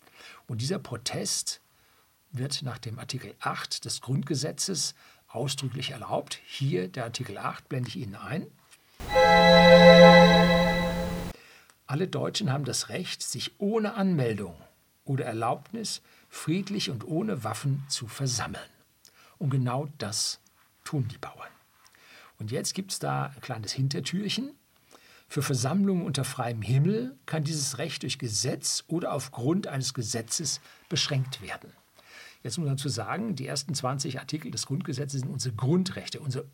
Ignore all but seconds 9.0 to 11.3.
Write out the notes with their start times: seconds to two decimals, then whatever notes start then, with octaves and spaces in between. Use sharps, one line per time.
9.11 F3 A4 C5 E5 G#5 B6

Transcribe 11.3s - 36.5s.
Alle Deutschen haben das Recht, sich ohne Anmeldung oder Erlaubnis friedlich und ohne Waffen zu versammeln. Und genau das tun die Bauern. Und jetzt gibt es da ein kleines Hintertürchen. Für Versammlungen unter freiem Himmel kann dieses Recht durch Gesetz oder aufgrund eines Gesetzes beschränkt werden. Jetzt muss man dazu sagen, die ersten 20 Artikel des Grundgesetzes sind unsere Grundrechte, unsere